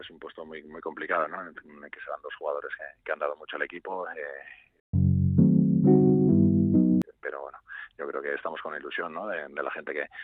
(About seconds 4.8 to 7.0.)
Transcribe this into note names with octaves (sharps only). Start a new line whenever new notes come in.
F#2 C#3 F#3
D#3 F#3 A3 C4
D3 G3 C4 D#4 F#4
G2 D#3 G3 B3 E4
F#3 B3 D#4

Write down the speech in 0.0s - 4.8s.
es un puesto muy muy complicado, ¿no? En que se dan dos jugadores que, han dado mucho al equipo. Eh,